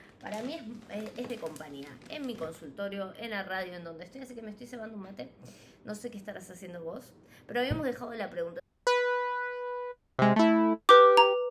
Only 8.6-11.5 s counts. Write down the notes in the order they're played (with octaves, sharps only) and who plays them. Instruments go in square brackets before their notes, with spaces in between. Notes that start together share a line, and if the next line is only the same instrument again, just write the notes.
[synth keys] B4
C3 G#3
A3 E4
[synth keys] G4 [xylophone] B4 D6
[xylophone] A#5